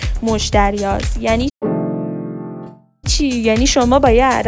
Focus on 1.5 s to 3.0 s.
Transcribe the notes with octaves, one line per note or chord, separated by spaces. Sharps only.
C3 D#3 F3 G3 A3 D4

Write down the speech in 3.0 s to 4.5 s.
چی؟ یعنی شما باید